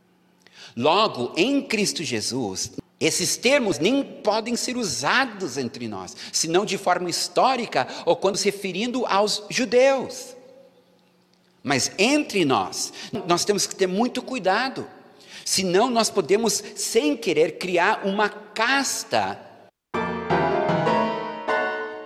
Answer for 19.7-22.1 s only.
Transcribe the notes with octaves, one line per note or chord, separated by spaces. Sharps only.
F2 A#3 A4 D6
E2 E3 C#4 F4 G4 B4
G#3 F4
D#3 E3
A3 D#4 A#4 B4 C#5
D#4 A4 C#5 F#5 A#5 C6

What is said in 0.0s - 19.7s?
Logo, em Cristo Jesus, esses termos nem podem ser usados entre nós, senão de forma histórica ou quando se referindo aos judeus. Mas entre nós, nós temos que ter muito cuidado, senão nós podemos, sem querer, criar uma casta,